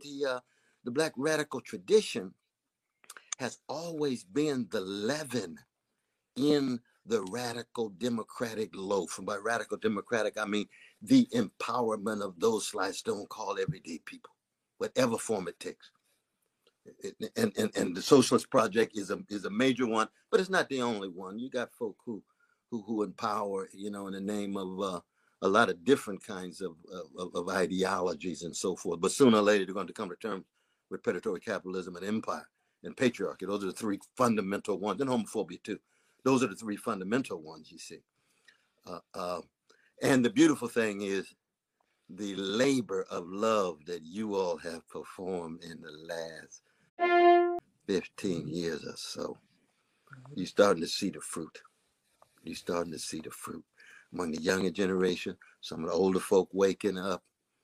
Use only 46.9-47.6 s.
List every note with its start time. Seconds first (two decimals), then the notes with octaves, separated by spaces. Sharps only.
47.03 F4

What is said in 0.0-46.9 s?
the uh, the black radical tradition has always been the leaven in the radical democratic loaf. And by radical democratic, I mean the empowerment of those Sly Stone call everyday people, whatever form it takes. And, and and the socialist project is a is a major one, but it's not the only one. You got folk who who who empower, you know, in the name of uh, a lot of different kinds of, of, of ideologies and so forth. But sooner or later, they're going to come to terms with predatory capitalism and empire and patriarchy. Those are the three fundamental ones, and homophobia too. Those are the three fundamental ones you see. Uh, uh, and the beautiful thing is the labor of love that you all have performed in the last